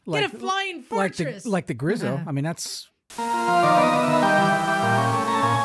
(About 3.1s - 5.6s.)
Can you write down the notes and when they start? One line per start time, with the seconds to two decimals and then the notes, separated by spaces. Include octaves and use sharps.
3.18 A#3
3.33 F4
3.48 F3
3.63 D#3 D5
3.77 B3 D5
3.83 D#5
3.93 B3
4.03 D#3 E5
4.23 G3 G5
4.38 E3
4.52 E3
4.68 G3
4.83 A#2
4.98 C#4
5.13 A3
5.27 C#4 A#5
5.35 A5
5.42 A#2 G#5